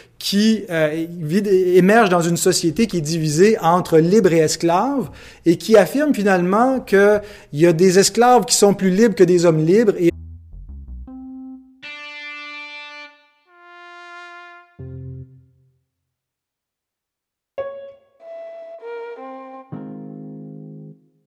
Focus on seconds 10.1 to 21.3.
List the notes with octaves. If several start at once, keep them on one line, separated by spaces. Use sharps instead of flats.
E2
F#1
C#2
B1
C4
D4
F4
F2 C3
C#5
E5
A#4
C4
D#3 G#3 C4 C#4 F4 A#4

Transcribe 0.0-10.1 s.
qui euh, émerge dans une société qui est divisée entre libres et esclaves et qui affirme finalement qu'il y a des esclaves qui sont plus libres que des hommes libres et il y